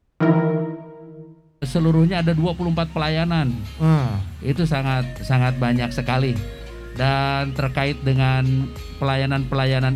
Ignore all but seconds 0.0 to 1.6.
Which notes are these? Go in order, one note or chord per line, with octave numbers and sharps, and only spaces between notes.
D#3 E3 E4 A#4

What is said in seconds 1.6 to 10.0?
seluruhnya ada 24 pelayanan. Ah, Itu sangat sangat banyak sekali. Dan terkait dengan pelayanan-pelayanan